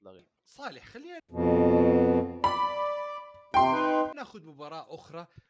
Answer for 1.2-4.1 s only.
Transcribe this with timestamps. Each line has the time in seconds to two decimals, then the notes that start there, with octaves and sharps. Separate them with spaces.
1.31 F2 B2
2.44 D5 B5
3.54 C3 G5 C6
3.73 D#4 B4